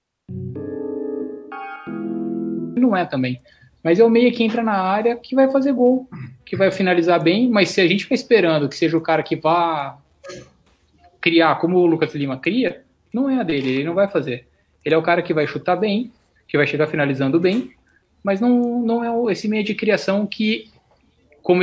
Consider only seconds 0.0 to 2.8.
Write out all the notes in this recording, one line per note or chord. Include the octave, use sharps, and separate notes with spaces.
G2 C3 F#3
C4 D4 D#4 G#4 A4
G5 G#5 C#6 D#6 F6
E3 G#3 B3 E4 F4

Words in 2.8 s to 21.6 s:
não é também. Mas é o meia que entra na área que vai fazer gol, que vai finalizar bem. Mas se a gente ficar esperando que seja o cara que vá criar como o Lucas Lima cria, não é a dele, ele não vai fazer. Ele é o cara que vai chutar bem, que vai chegar finalizando bem, mas não, não é esse meio de criação que, como